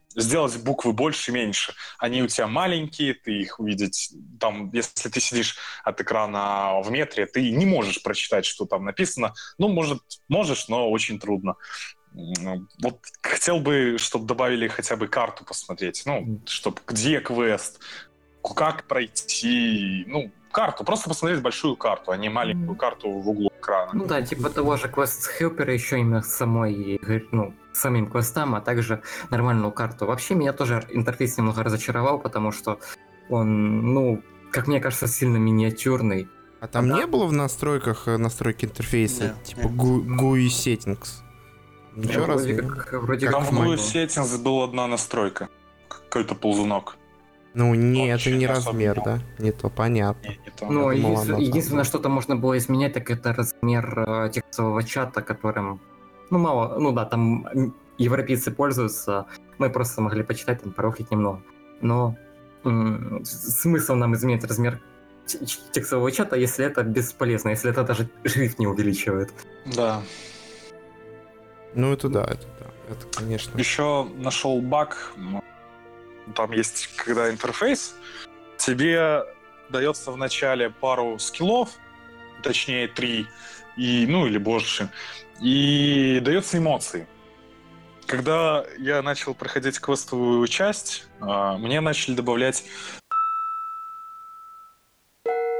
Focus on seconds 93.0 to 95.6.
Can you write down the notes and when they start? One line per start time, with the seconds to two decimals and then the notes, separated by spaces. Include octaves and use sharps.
93.11 E6
95.26 A#4 F#5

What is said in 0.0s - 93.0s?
сделать буквы больше, меньше. Они у тебя маленькие, ты их увидеть, там, если ты сидишь от экрана в метре, ты не можешь прочитать, что там написано. Ну, может, можешь, но очень трудно. Вот хотел бы, чтобы добавили хотя бы карту посмотреть, ну, чтобы где квест, как пройти, ну, карту, просто посмотреть большую карту, а не маленькую карту в углу экрана. Ну да, типа того же квест Хелпера еще именно самой, игры, ну, самим квестам, а также нормальную карту. Вообще меня тоже интерфейс немного разочаровал, потому что он, ну, как мне кажется, сильно миниатюрный. А там Да. не было в настройках э, настройки интерфейса, Нет, типа нет. GUI GUI settings? Ничего вроде разве? как, вроде Как Там как в в было. Settings была одна настройка. Какой-то ползунок. Ну, не, Вообще это не размер, да? Не то, понятно. Не, не то. Ну, думал, единственное, там. единственное, что-то можно было изменять, так это размер э, текстового чата, которым, ну, мало, ну да, там европейцы пользуются, мы просто могли почитать, там, порофлить немного. Но м- смысл нам изменить размер текстового чата, если это бесполезно, если это даже шрифт не увеличивает. Да. Ну, это да, это да. Это, конечно. Еще нашел баг. Там есть, когда интерфейс, тебе дается в начале пару скиллов, точнее три, и, ну или больше, и дается эмоции. Когда я начал проходить квестовую часть, а, мне начали добавлять